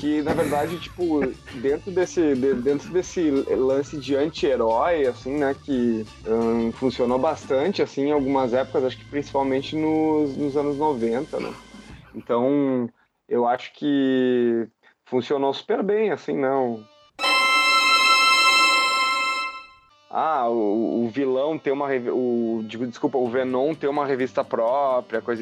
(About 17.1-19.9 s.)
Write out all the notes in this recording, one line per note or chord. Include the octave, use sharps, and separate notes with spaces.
C6 E6